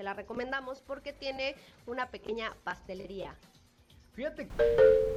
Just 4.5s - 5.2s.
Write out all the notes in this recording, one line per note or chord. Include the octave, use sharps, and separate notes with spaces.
A#4 D5
A4 C5